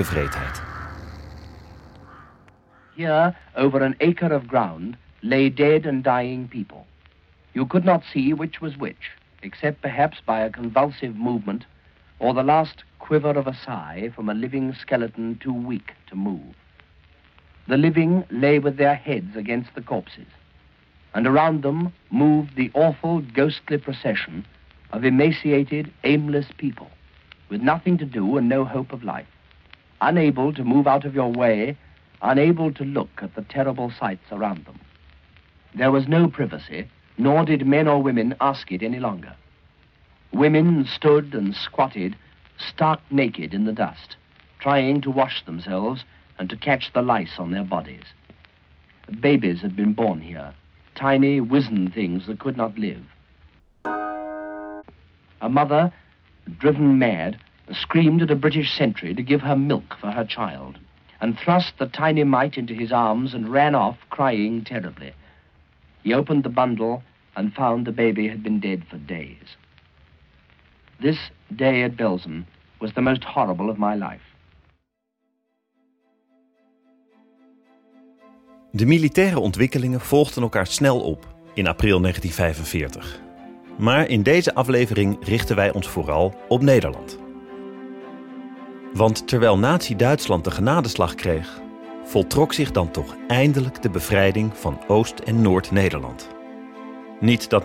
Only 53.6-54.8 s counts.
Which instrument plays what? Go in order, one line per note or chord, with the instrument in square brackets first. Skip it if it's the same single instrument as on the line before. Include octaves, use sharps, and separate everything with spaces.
[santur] D#4 G#4 C5 F#5